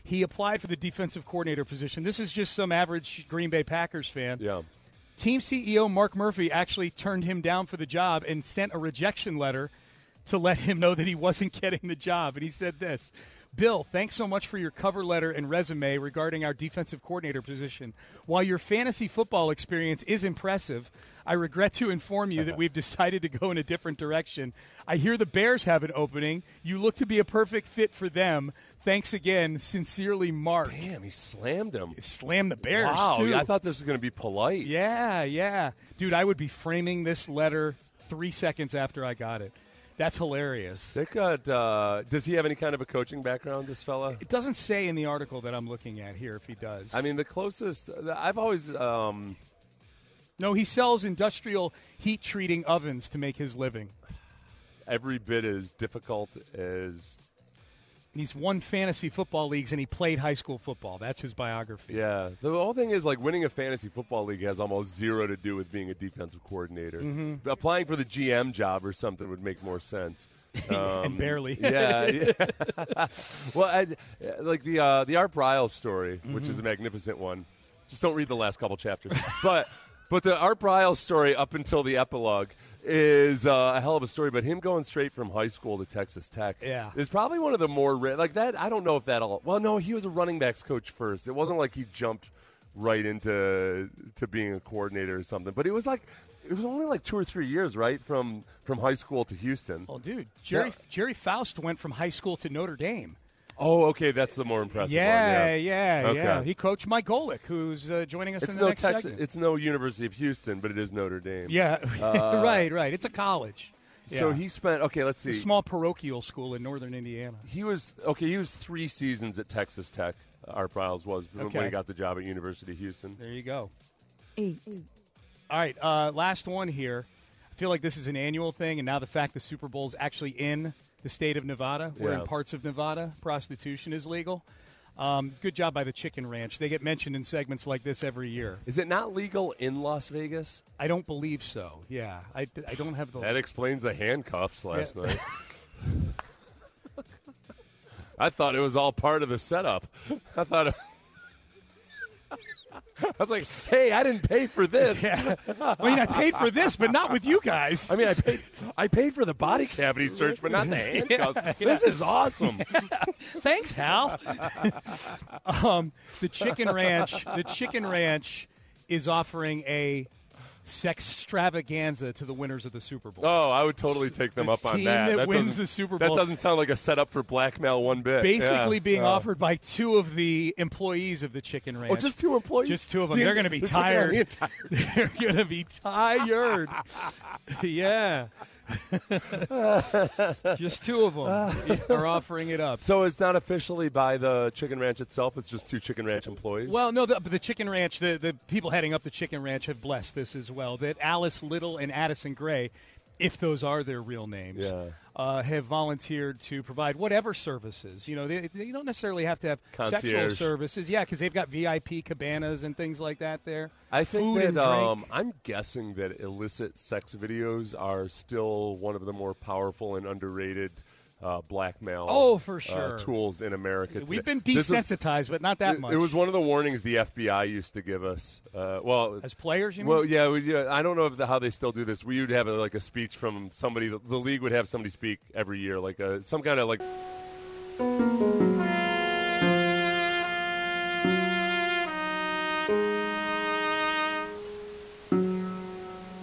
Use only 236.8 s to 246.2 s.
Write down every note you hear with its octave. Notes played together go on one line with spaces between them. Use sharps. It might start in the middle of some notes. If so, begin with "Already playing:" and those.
Already playing: F#4
B3
A#3
G#3
F#3
F4
F3
F4
F#3
D#4
G#3 D#4
F#3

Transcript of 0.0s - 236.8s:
He applied for the defensive coordinator position. This is just some average Green Bay Packers fan. Yeah. Team CEO Mark Murphy actually turned him down for the job and sent a rejection letter to let him know that he wasn't getting the job. And he said this Bill, thanks so much for your cover letter and resume regarding our defensive coordinator position. While your fantasy football experience is impressive, I regret to inform you that we've decided to go in a different direction. I hear the Bears have an opening. You look to be a perfect fit for them. Thanks again. Sincerely, Mark. Damn, he slammed him. Slam the Bears, Wow, too. I thought this was going to be polite. Yeah, yeah. Dude, I would be framing this letter three seconds after I got it. That's hilarious. They got. Uh, does he have any kind of a coaching background? This fella. It doesn't say in the article that I'm looking at here if he does. I mean, the closest I've always. Um, no, he sells industrial heat treating ovens to make his living. every bit as difficult as. He's won fantasy football leagues and he played high school football. That's his biography. Yeah, the whole thing is like winning a fantasy football league has almost zero to do with being a defensive coordinator. Mhm. Applying for the GM job or something would make more sense. And barely. yeah. yeah. well, I, like the uh, the Art Briles story, which Mm-hmm. is a magnificent one. Just don't read the last couple chapters, but but the Art Briles story up until the epilogue is uh, a hell of a story. But him going straight from high school to Texas Tech, Yeah. is probably one of the more ra- like that. I don't know if that all. Well, no, he was a running backs coach first. It wasn't like he jumped right into to being a coordinator or something. But it was like it was only like two or three years, right, from from high school to Houston. Well, dude, Jerry Yeah. Gerry Faust went from high school to Notre Dame. Oh, okay, that's the more impressive Yeah, one. yeah, Okay. yeah. He coached Mike Golic, who's uh, joining us It's in the no next Texas. segment. It's no University of Houston, but it is Notre Dame. yeah, Uh, right, right. It's a college. So Yeah. he spent. Okay, let's a see. small parochial school in northern Indiana. He was okay. He was three seasons at Texas Tech. Art Briles was when he got the job at University of Houston. There you go. Eight. All right, uh, last one here. I feel like this is an annual thing, and now the fact the Super Bowl's actually in the state of Nevada, where Yeah. in parts of Nevada prostitution is legal. Um, it's a good job by the Chicken Ranch. They get mentioned in segments like this every year. Is it not legal in Las Vegas? I don't believe so. Yeah, I, I don't have the. That explains the handcuffs last Yeah. night. I thought it was all part of the setup. I thought. It, I was like, "Hey, I didn't pay for this." I mean, I paid for this, but not with you guys. I mean, I paid. I paid for the body cavity search, but not the handcuffs. Yeah, This is awesome. Thanks, Hal. um, the Chicken Ranch. The Chicken Ranch is offering a sex extravaganza to the winners of the Super Bowl. Oh, I would totally take them The up on team that. that wins the Super Bowl. That doesn't sound like a setup for blackmail one bit. Basically, Yeah. being Oh. offered by two of the employees of the Chicken Ranch. Oh, just two employees. Just two of them. The- They're going to be tired. entire- They're going to be tired. yeah. just two of them are offering it up. So it's not officially by the Chicken Ranch itself. It's just two Chicken Ranch employees. Well, no, the, the Chicken Ranch, the, the people heading up the Chicken Ranch have blessed this as well. That Alice Little and Addison Gray, if those are their real names, Yeah. uh, have volunteered to provide whatever services. You know, they, they don't necessarily have to have sexual services. Yeah, because they've got VIP cabanas and things like that there. I think Food that um, I'm guessing that illicit sex videos are still one of the more powerful and underrated uh, blackmail. Oh, for uh, sure. tools in America. We've been desensitized, but not that it, much. it was one of the warnings the FBI used to give us. Uh, well, as players. You mean? well, yeah, we, yeah. I don't know if the, how they still do this. We would have a, like a speech from somebody. The, the league would have somebody speak every year, like a, some kind of like